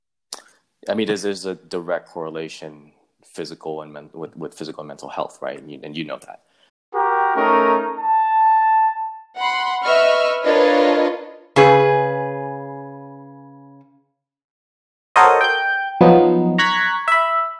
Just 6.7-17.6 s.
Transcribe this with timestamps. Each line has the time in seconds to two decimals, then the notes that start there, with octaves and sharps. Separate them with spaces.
6.95 F#4 G4 A#4
7.36 A3 C#4 D#4 A#4
7.99 A5
9.37 F#5 B5 C6
9.83 B4 D#5 E5 B5 C#6 F6
10.43 D4 F4 A#4 B4 C#5 D#5
11.56 C#3 G#4 B4
15.16 F#4 A4 A#4 C5 C#5 D#5
15.41 G5 G6
16.01 F3 F#3 B3 D#4
16.58 A#5 C#6 F#6 G#6 A#6 B6
17.08 E5 B5